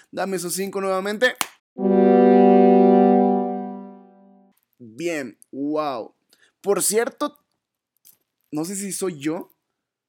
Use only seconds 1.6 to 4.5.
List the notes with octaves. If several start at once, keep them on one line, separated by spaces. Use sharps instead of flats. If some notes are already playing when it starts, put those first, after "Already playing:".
G3 B3 F#4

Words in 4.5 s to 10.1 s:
Bien, wow. Por cierto, no sé si soy yo